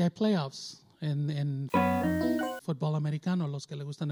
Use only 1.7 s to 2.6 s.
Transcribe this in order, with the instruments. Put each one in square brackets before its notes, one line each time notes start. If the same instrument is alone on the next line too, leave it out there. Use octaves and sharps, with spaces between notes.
[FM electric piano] F#2 [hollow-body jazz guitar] B3 C#4 B4
[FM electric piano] F2 [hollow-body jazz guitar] D#4
[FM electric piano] B3 E4
C5 F#5 F#6